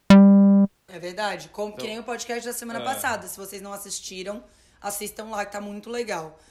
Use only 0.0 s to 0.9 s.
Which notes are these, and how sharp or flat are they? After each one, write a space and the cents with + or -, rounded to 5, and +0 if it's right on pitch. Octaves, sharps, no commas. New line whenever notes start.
G3 +20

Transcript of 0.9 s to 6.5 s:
É verdade. Como, então, que nem o podcast da semana é. passada. Se vocês não assistiram, assistam lá que tá muito legal.